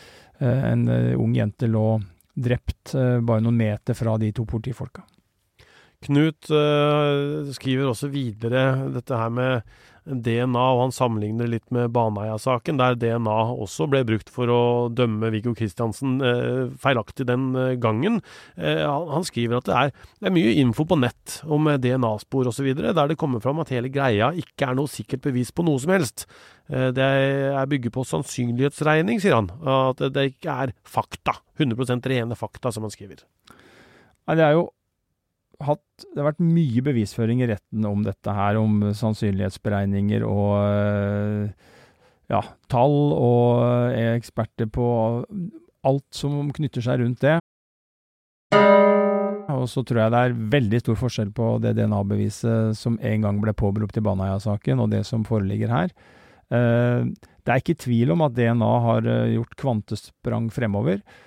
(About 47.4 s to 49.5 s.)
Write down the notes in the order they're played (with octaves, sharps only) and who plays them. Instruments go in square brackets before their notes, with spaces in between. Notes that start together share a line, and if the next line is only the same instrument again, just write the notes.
[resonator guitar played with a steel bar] G3 G#3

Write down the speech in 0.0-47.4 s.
eh, en ung jente lå drept bare noen meter fra de to politifolka. Knut uh, skriver også videre dette her med DNA, og han sammenligner litt med Baneheia-saken, der DNA også ble brukt for å dømme Viggo Kristiansen uh, feilaktig den uh, gangen. Han, han, skriver at det er, det er, mye info på nett om DNA-spor osv., der det kommer fram at hele greia ikke er noe sikkert bevis på noe som helst. Det er bygget på sannsynlighetsregning, sier han. At det ikke er fakta. 100% rene fakta, som han skriver. Nei, det er jo hatt Det har vært mye bevisføring i retten om dette her, om sannsynlighetsberegninger og eh, ja, tall, og er eksperter på alt som knytter seg rundt det.